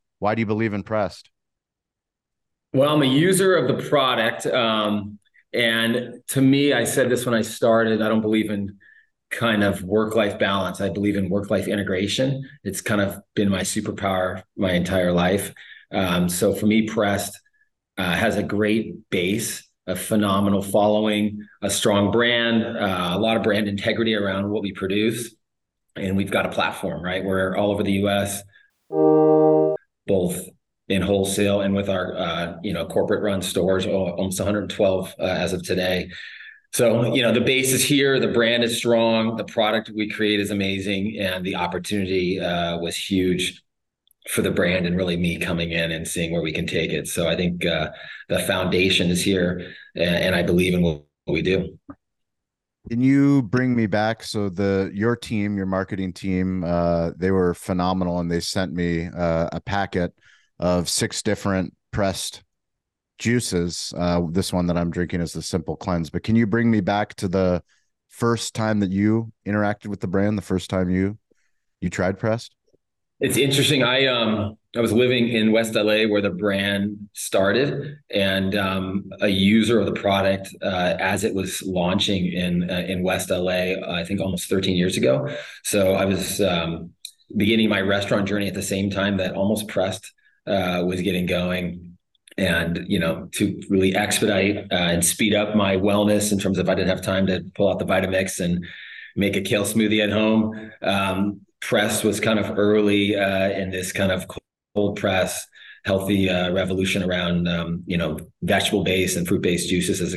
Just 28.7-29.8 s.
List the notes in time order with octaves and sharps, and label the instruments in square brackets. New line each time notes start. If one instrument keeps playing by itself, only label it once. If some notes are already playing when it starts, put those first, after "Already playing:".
[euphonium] D#3 [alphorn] G4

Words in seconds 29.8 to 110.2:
both in wholesale and with our uh, you know corporate run stores almost 112 uh, as of today so, you know, the base is here, the brand is strong, the product we create is amazing, and the opportunity uh, was huge for the brand and really me coming in and seeing where we can take it. So I think uh, the foundation is here, and, I believe in what we do. Can you bring me back? So the your team, your marketing team, uh, they were phenomenal, and they sent me uh, a packet of six different pressed juices. Uh, this one that I'm drinking is the Simple Cleanse. But can you bring me back to the first time that you interacted with the brand? The first time you you tried Pressed? It's interesting. I um I was living in West LA where the brand started, and um, a user of the product uh, as it was launching in uh, in West LA. I think almost 13 years ago. So I was um, beginning my restaurant journey at the same time that almost Pressed uh, was getting going and you know to really expedite uh, and speed up my wellness in terms of I didn't have time to pull out the Vitamix and make a kale smoothie at home. Um, press was kind of early uh, in this kind of cold press healthy uh, revolution around um, you know vegetable based and fruit based juices as a